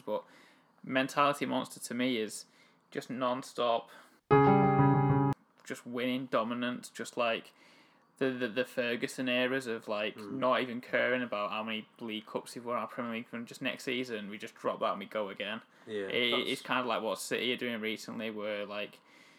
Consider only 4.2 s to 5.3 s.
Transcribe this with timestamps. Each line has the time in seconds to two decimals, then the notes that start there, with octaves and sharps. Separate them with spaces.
4.31 C#3 G#4
4.47 G3
4.63 G3
4.79 C#3
4.94 C#3
5.09 C#3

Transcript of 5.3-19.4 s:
just winning, dominant, just like. The, the, the Ferguson eras of like mm. not even caring about how many League Cups we've won our Premier League and just next season we just drop that and we go again. yeah, It, it's kind of like what City are doing recently, where like